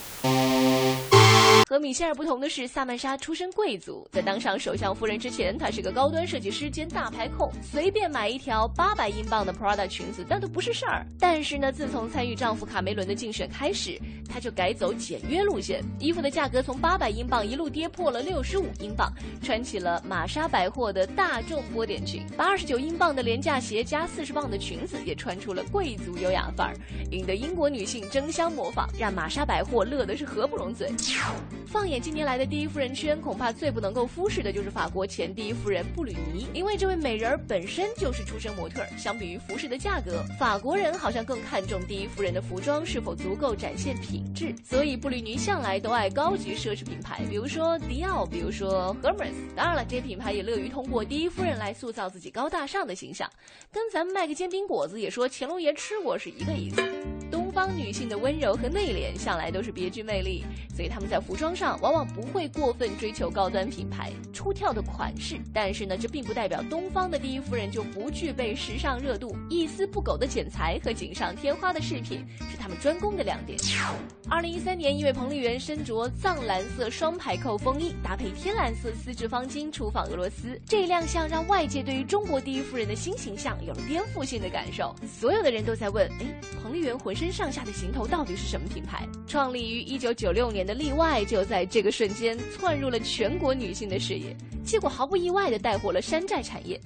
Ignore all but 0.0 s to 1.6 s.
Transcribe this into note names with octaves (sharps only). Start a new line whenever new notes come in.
C3
A2 G4 A4 C6 C#6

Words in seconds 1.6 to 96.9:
和米歇尔不同的是，萨曼莎出身贵族，在当上首相夫人之前，她是个高端设计师兼大牌控，随便买一条八百英镑的 Prada 裙子那都不是事儿。但是呢，自从参与丈夫卡梅伦的竞选开始，她就改走简约路线，衣服的价格从八百英镑一路跌破了六十五英镑，穿起了玛莎百货的大众波点裙，把二十九英镑的廉价鞋加四十磅的裙子，也穿出了贵族优雅范儿，引得英国。女性争相模仿，让玛莎百货乐的是合不拢嘴。放眼近年来的第一夫人圈，恐怕最不能够忽视的就是法国前第一夫人布吕尼，因为这位美人儿本身就是出身模特儿。相比于服饰的价格，法国人好像更看重第一夫人的服装是否足够展现品质，所以布吕尼向来都爱高级奢侈品牌，比如说迪奥，比如说 Hermes。当然了，这些品牌也乐于通过第一夫人来塑造自己高大上的形象，跟咱们卖个煎饼果子也说乾隆爷吃过是一个意思。方女性的温柔和内敛向来都是别具魅力，所以她们在服装上往往不会过分追求高端品牌、出挑的款式。但是呢，这并不代表东方的第一夫人就不具备时尚热度。一丝不苟的剪裁和锦上添花的饰品是他们专攻的亮点。二零一三年，因为彭丽媛身着藏蓝色双排扣风衣，搭配天蓝色丝质方巾出访俄罗斯，这一亮相让外界对于中国第一夫人的新形象有了颠覆性的感受。所有的人都在问：哎，彭丽媛浑身上上下的行头到底是什么品牌？创立于一九九六年的例外，就在这个瞬间窜入了全国女性的视野，结果毫不意外地带火了山寨产业。